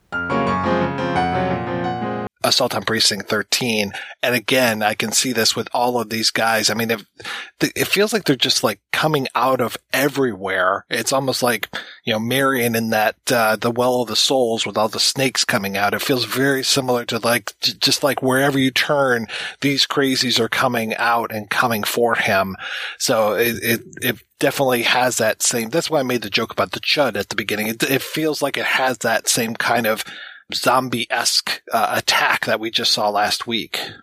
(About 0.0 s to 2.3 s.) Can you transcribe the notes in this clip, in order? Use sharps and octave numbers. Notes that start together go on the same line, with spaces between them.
F2 F6
C#3 F#3 A#3 C#4 C#6
F#2 C#6
F3 G#3 C4
C#3
F3 C4
F2 F#5
C3 F#3 C#4
A#2
F3 C4
A#2 F#5
G#3 C4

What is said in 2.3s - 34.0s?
Assault on Precinct 13. And again, I can see this with all of these guys. I mean, it, it feels like they're just like coming out of everywhere. It's almost like, you know, Marion in that, uh, the Well of the Souls with all the snakes coming out. It feels very similar to like, just like wherever you turn, these crazies are coming out and coming for him. So it, it, it definitely has that same, that's why I made the joke about the Chud at the beginning. It, it feels like it has that same kind of zombie esque uh, attack that we just saw last week.